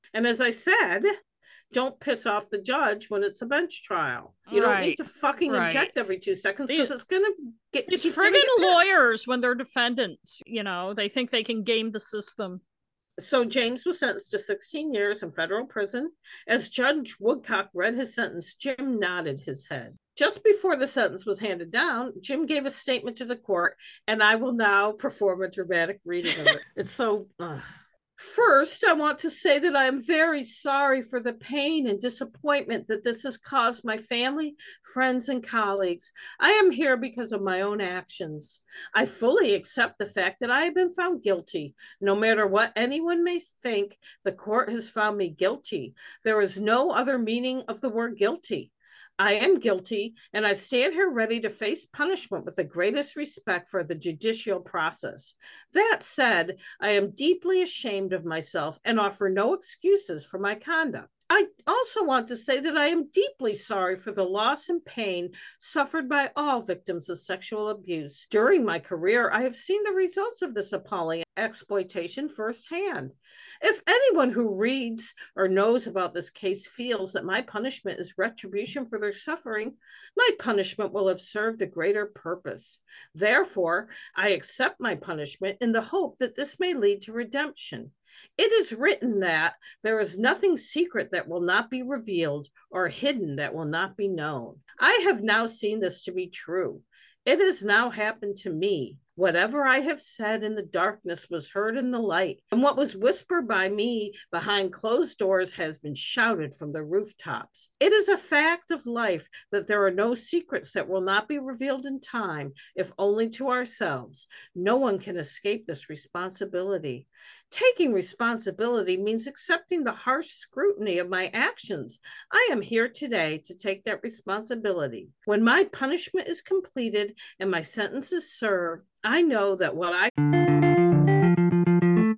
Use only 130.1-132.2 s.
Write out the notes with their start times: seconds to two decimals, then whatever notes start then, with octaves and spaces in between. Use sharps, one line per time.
130.18 D3
130.33 F4
130.48 D3
130.62 F4
130.77 F3
130.92 D3
131.07 G4
131.22 F3
131.37 F3
131.52 F3
131.67 F3
131.82 F3
131.97 A3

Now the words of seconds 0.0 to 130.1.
And as I said, don't piss off the judge when it's a bench trial. You right. don't need to fucking right. object every two seconds because it's going to get these friggin' lawyers when they're defendants. You know, they think they can game the system. So James was sentenced to 16 years in federal prison. As Judge Woodcock read his sentence, Jim nodded his head. Just before the sentence was handed down, Jim gave a statement to the court, and I will now perform a dramatic reading of it. it's so. First, I want to say that I am very sorry for the pain and disappointment that this has caused my family, friends, and colleagues. I am here because of my own actions. I fully accept the fact that I have been found guilty. No matter what anyone may think, the court has found me guilty. There is no other meaning of the word guilty. I am guilty, and I stand here ready to face punishment with the greatest respect for the judicial process. That said, I am deeply ashamed of myself and offer no excuses for my conduct. I also want to say that I am deeply sorry for the loss and pain suffered by all victims of sexual abuse. During my career, I have seen the results of this appalling exploitation firsthand. If anyone who reads or knows about this case feels that my punishment is retribution for their suffering, my punishment will have served a greater purpose. Therefore, I accept my punishment in the hope that this may lead to redemption. It is written that there is nothing secret that will not be revealed or hidden that will not be known. I have now seen this to be true. It has now happened to me. Whatever I have said in the darkness was heard in the light, and what was whispered by me behind closed doors has been shouted from the rooftops. It is a fact of life that there are no secrets that will not be revealed in time, if only to ourselves. No one can escape this responsibility. Taking responsibility means accepting the harsh scrutiny of my actions. I am here today to take that responsibility. When my punishment is completed and my sentence is served, I know that what I